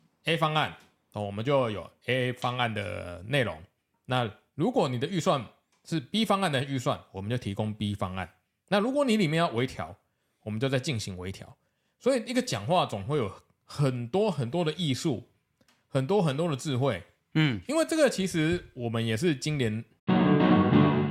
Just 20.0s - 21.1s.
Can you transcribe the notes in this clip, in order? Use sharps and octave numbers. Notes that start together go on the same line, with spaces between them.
F#3 A#3 D#4 F#4
D3
F#3 A#3 D#4 F#4
G2
D3 A3 D4 F#4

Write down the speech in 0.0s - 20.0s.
A 方案。哦，我们就有 A 方案的内容。那如果你的预算 是 B 方案的预算，我们就提供 B 方案。那如果你里面要微调，我们就再进行微调。所以一个讲话总会有很多很多的艺术，很多很多的智慧。嗯，因为这个其实我们也是经年